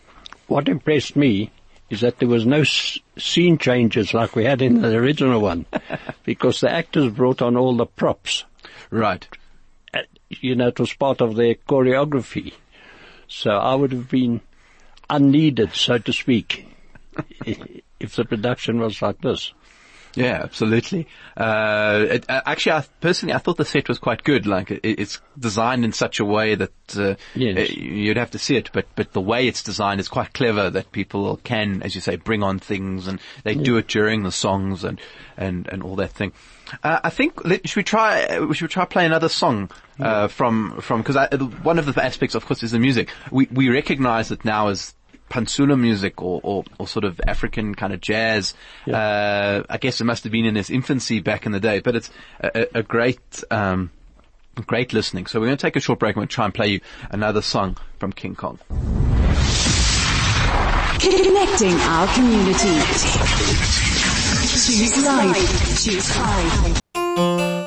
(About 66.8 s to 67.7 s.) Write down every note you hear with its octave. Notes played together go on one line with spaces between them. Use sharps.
F4
F3
D4